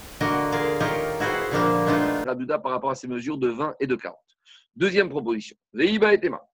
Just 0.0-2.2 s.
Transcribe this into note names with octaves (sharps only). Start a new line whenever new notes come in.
D3 A#3 F#4 A#4 D#5
F4 G#4 A#4 F5
D#3 F4 G4 A#4 C#5 D#5
E4 F#4 G#4 B4 C5
A#2 D3 F3 G3 A#3 D4
G#3 A3 B3 D4 D#4 F4